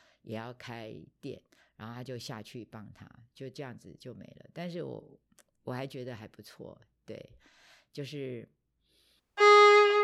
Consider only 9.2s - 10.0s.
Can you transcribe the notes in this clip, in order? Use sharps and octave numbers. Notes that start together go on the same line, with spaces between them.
G#4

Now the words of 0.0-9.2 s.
也要开店，然后他就下去帮他，就这样子就没了。但是我我还觉得还不错，对，就是